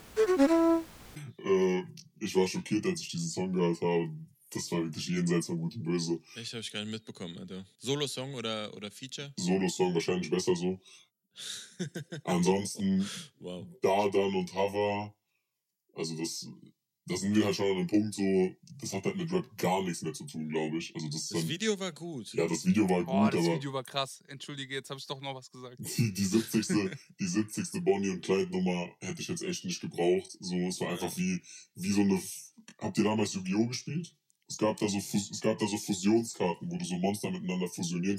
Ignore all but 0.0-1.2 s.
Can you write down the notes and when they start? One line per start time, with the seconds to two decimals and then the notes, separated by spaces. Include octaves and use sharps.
0.17 A4
0.27 F#4
0.38 C#4
0.48 E4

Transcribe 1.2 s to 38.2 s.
äh, ich war schockiert, als ich diesen Song gehört habe. Das war wirklich jenseits von Gut und Böse. Ich habe ich gar nicht mitbekommen, Alter. Solo-Song oder, oder Feature? Solo-Song wahrscheinlich besser so. Ansonsten Wow. da dann und Hava, also das, das sind wir halt schon an einem Punkt so, das hat halt mit Rap gar nichts mehr zu tun, glaube ich. Also das ist Das dann, Video war gut. ja, das Video war Oh, gut, das aber Video war krass. Entschuldige, jetzt habe ich doch noch was gesagt. die, die 70. die 70. Bonnie und Clyde Nummer hätte ich jetzt echt nicht gebraucht. So, es war einfach wie, wie so eine, habt ihr damals Yu-Gi-Oh! gespielt? Es gab da so, es gab da so Fusionskarten, wo du so Monster miteinander fusionieren